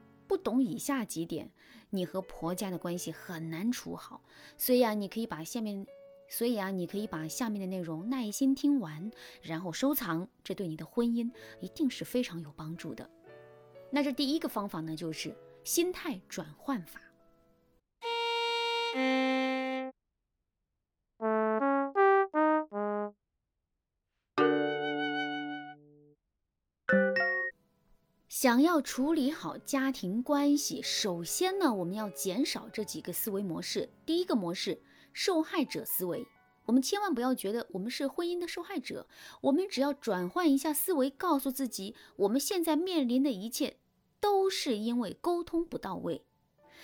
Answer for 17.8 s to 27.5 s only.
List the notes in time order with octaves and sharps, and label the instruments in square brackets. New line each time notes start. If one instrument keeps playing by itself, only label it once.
[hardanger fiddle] A#4
C4
[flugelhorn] A3
C#4
G4
D#4
G#3
[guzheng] D3 [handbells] D4 [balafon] F#4 A#4 [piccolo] F#5
[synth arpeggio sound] G3 E6 [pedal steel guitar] G4 F#6 [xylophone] C5 A6
[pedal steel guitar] F#4 [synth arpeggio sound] F5 E7 [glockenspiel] A#6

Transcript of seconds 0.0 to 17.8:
不懂以下几点，你和婆家的关系很难处好。所以啊，你可以把下面，所以啊，你可以把下面的内容耐心听完，然后收藏，这对你的婚姻一定是非常有帮助的。那这第一个方法呢，就是心态转换法。